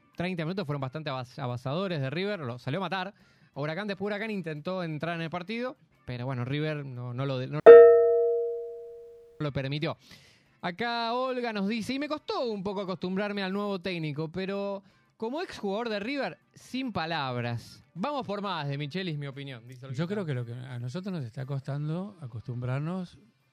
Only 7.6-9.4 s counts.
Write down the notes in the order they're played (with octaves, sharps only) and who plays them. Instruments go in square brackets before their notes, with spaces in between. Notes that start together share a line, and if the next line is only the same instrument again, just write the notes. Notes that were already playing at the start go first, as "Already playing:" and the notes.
[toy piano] A#4 E5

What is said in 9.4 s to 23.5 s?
lo permitió. Acá Olga nos dice, y me costó un poco acostumbrarme al nuevo técnico, pero como exjugador de River, sin palabras. Vamos por más de Michelis, mi opinión. Yo creo que lo que a nosotros nos está costando acostumbrarnos,